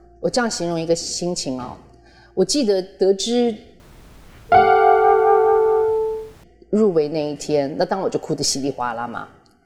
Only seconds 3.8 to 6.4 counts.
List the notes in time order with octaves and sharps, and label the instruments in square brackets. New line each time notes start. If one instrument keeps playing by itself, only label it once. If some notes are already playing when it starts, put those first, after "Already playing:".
[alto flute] G4 [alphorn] A4 [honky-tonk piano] F5 F#5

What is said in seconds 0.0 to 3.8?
我这样形容一个心情哦。我记得得知